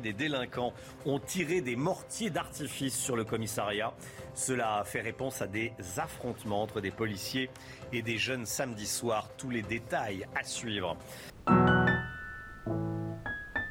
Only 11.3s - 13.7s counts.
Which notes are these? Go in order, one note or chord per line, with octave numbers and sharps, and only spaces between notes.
E2 B2 F#3 E6
F#6
A6
A2 E3
G#6
A6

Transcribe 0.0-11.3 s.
Des délinquants ont tiré des mortiers d'artifice sur le commissariat. Cela fait réponse à des affrontements entre des policiers et des jeunes samedi soir. Tous les détails à suivre.